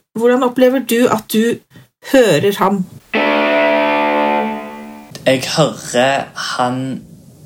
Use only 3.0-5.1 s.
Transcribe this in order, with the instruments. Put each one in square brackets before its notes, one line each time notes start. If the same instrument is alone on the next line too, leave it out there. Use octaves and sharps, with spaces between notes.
[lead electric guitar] A3 D4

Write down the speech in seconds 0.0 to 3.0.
hvordan opplever du at du hører han?